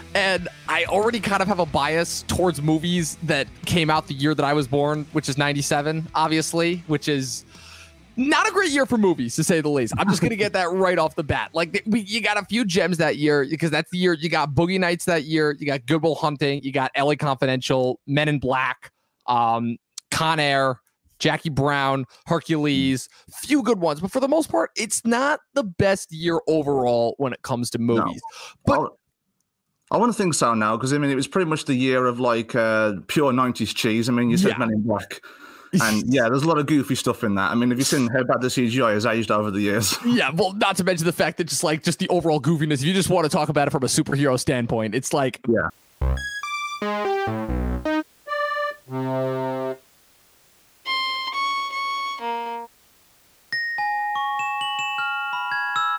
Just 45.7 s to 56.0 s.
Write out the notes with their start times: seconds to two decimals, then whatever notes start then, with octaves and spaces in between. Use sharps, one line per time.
46.01 C2
46.17 G#6
46.43 D6
46.82 G#3
47.05 G4
47.27 A2
47.49 B1
47.85 D#4
48.28 D5
48.89 C3
50.86 C6
51.34 C#6
51.72 C#6
52.21 A#3
53.53 A#6
53.78 G#5
54.15 C#6
54.39 E7
54.61 F#7
54.79 E7
54.98 F6
55.33 B5
55.52 G#6
55.76 E6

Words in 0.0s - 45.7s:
and I already kind of have a bias towards movies that came out the year that I was born, which is 97, obviously, which is not a great year for movies to say the least. I'm just gonna get that right off the bat. Like we, you got a few gems that year because that's the year you got Boogie Nights that year. You got Good Will Hunting. You got LA Confidential, Men in Black, um, Con Air, Jackie Brown, Hercules. Few good ones, but for the most part, it's not the best year overall when it comes to movies. But Well, I want to think so now because I mean it was pretty much the year of like uh, pure '90s cheese. I mean, you said Yeah. Men in Black, and yeah, there's a lot of goofy stuff in that. I mean, have you seen how bad the CGI has aged over the years? Yeah, well, not to mention the fact that just like just the overall goofiness. If you just want to talk about it from a superhero standpoint, it's like Yeah.